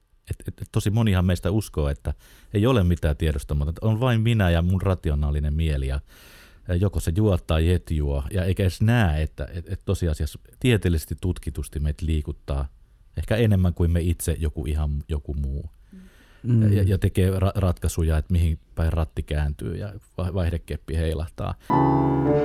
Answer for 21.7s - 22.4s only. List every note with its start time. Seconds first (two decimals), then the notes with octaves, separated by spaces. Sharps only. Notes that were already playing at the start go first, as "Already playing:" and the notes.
Already playing: D2 C#3 E3 A5 B5
22.26 D3